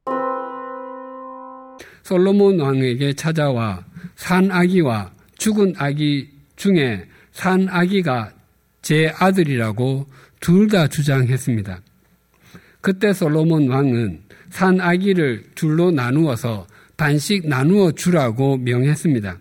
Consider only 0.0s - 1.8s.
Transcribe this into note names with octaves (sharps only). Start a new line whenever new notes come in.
C4 B4